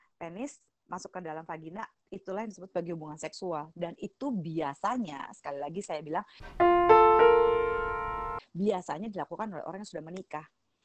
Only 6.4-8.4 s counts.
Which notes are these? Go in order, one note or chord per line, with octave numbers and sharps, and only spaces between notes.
F4
A4
A#4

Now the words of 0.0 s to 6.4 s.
penis masuk ke dalam vagina itulah yang disebut sebagai hubungan seksual. Dan itu biasanya sekali lagi saya bilang